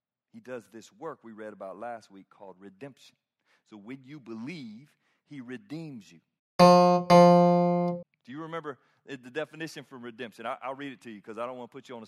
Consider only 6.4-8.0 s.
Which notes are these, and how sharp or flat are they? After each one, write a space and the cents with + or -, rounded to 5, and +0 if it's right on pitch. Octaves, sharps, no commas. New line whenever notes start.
F3 +30
F3 +5